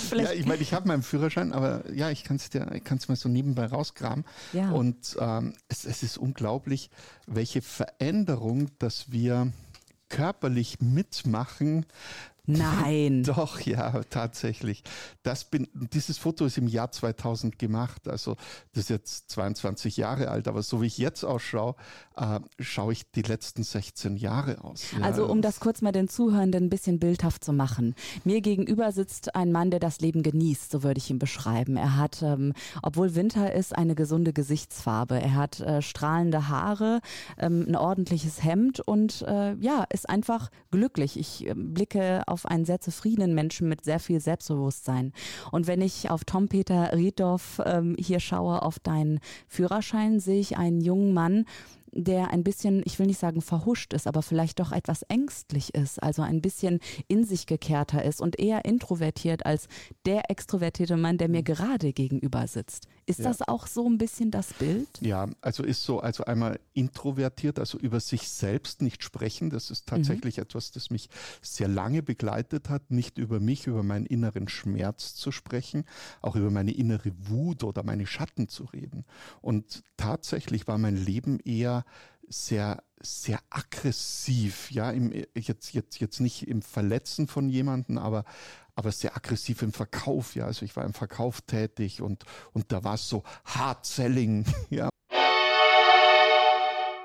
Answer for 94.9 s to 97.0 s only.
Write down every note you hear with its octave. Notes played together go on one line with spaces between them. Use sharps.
F#4 A4 D#5 F#5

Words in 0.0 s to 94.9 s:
Ja, ja ich meine, ich habe meinen Führerschein, aber ja, ich kann es dir, ich kann es mal so nebenbei rausgraben. Ja. Und ähm, es, es ist unglaublich, welche Veränderung, dass wir körperlich mitmachen, Nein. Doch, ja, tatsächlich. Das bin, dieses Foto ist im Jahr 2000 gemacht. Also, das ist jetzt 22 Jahre alt. Aber so wie ich jetzt ausschaue, äh, schaue ich die letzten 16 Jahre aus. Ja. Also, um das kurz mal den Zuhörenden ein bisschen bildhaft zu machen. Mir gegenüber sitzt ein Mann, der das Leben genießt. So würde ich ihn beschreiben. Er hat, ähm, obwohl Winter ist, eine gesunde Gesichtsfarbe. Er hat äh, strahlende Haare, ähm, ein ordentliches Hemd und, äh, ja, ist einfach glücklich. Ich äh, blicke auf auf einen sehr zufriedenen Menschen mit sehr viel Selbstbewusstsein. Und wenn ich auf Tom Peter Rieddorf ähm, hier schaue, auf deinen Führerschein, sehe ich einen jungen Mann, der ein bisschen, ich will nicht sagen verhuscht ist, aber vielleicht doch etwas ängstlich ist, also ein bisschen in sich gekehrter ist und eher introvertiert als der extrovertierte Mann, der mir mhm. gerade gegenüber sitzt. Ist ja. das auch so ein bisschen das Bild? Ja, also ist so, also einmal introvertiert, also über sich selbst nicht sprechen. Das ist tatsächlich mhm. etwas, das mich sehr lange begleitet hat, nicht über mich, über meinen inneren Schmerz zu sprechen, auch über meine innere Wut oder meine Schatten zu reden. Und tatsächlich war mein Leben eher sehr sehr aggressiv, ja, im, jetzt jetzt jetzt nicht im Verletzen von jemanden, aber aber sehr aggressiv im Verkauf, ja. Also ich war im Verkauf tätig und, und da war es so Hard Selling, ja,